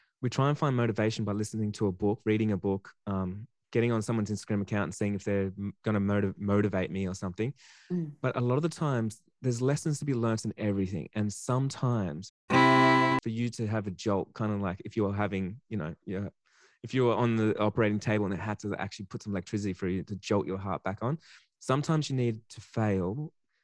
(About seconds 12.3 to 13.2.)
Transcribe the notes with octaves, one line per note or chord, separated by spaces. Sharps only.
C3 E4